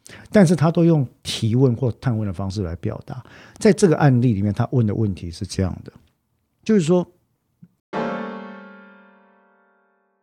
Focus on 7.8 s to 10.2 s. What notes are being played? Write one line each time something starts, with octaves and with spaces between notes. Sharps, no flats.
G3 A3 A#3 C#4 A4 C5